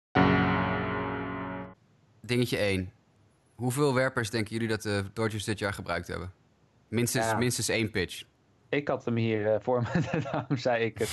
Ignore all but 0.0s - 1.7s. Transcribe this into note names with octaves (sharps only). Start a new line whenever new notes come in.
A#1 F#2 C#3 F#5